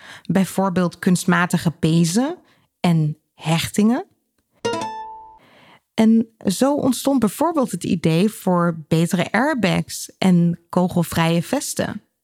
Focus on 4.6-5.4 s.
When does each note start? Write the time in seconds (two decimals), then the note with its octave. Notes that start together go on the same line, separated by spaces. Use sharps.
4.65 A#4
4.73 E4
4.81 A5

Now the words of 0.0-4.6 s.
bijvoorbeeld kunstmatige pezen en hechtingen.